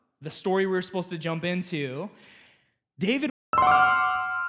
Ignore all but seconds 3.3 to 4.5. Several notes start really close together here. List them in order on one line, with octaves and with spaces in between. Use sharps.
E6 C6 F#5 D6 F6